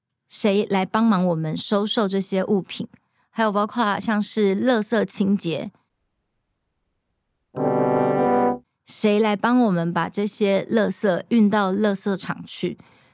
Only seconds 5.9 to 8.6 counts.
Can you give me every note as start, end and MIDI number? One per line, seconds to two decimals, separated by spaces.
7.57 8.28 47
7.57 8.25 50
7.57 8.51 55
7.57 8.25 60
8.15 8.50 37
8.15 8.50 59